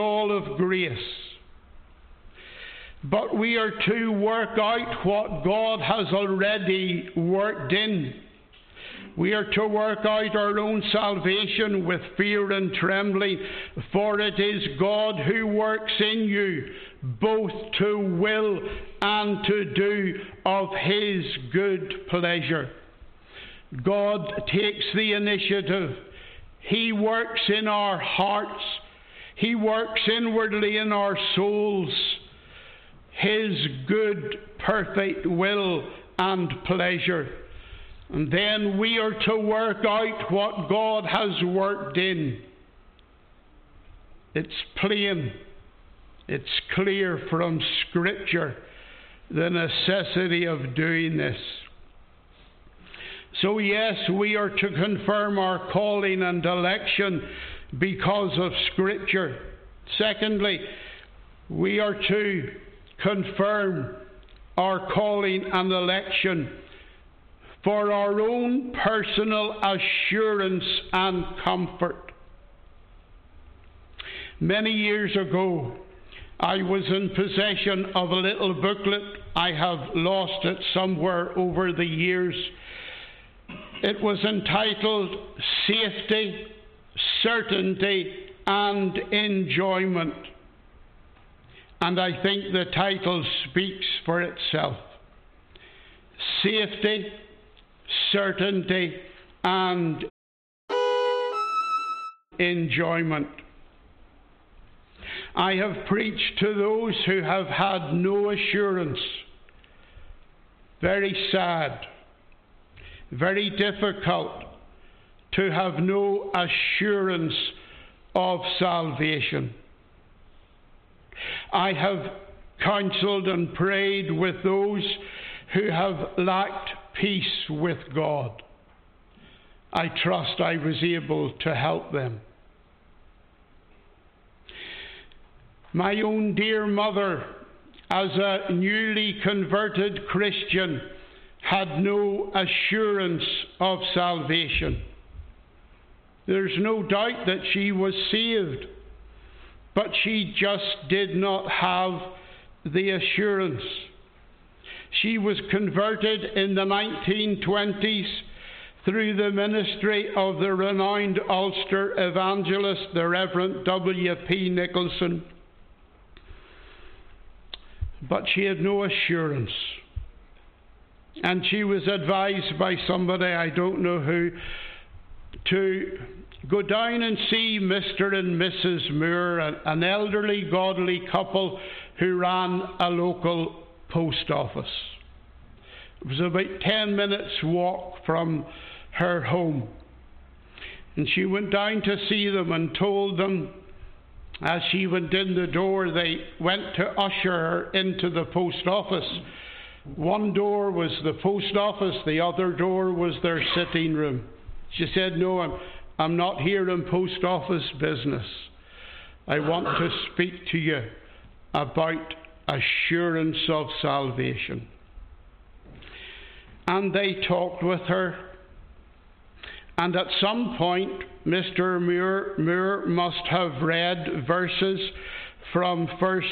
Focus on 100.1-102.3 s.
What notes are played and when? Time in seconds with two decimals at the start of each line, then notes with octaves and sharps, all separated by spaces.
100.69 G#4 B4
101.34 E6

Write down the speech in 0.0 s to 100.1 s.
all of grace. But we are to work out what God has already worked in. We are to work out our own salvation with fear and trembling, for it is God who works in you both to will and to do of His good pleasure. God takes the initiative. He works in our hearts he works inwardly in our souls His good, perfect will and pleasure. And then we are to work out what God has worked in. It's plain, it's clear from Scripture the necessity of doing this. So, yes, we are to confirm our calling and election because of Scripture. Secondly, we are to confirm our calling and election for our own personal assurance and comfort. Many years ago, I was in possession of a little booklet. I have lost it somewhere over the years. It was entitled Safety, Certainty, and Enjoyment. And I think the title speaks for itself. Safety, certainty, and